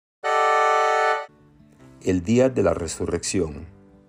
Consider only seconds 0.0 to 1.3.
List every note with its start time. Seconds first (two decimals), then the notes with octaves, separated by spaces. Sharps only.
0.24 G4 A4 D5 D#5 F#5 F#6